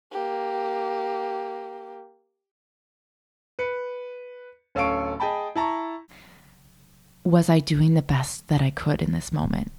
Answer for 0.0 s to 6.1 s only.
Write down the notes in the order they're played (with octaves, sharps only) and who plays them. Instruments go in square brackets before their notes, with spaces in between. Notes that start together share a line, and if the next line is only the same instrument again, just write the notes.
[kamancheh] A#3 G4
[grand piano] B4 C#7
D1 C#4 A4 F5 C#6 D7
G#4 D#5 G5 A5 B5
E4 A5 A#5 C#6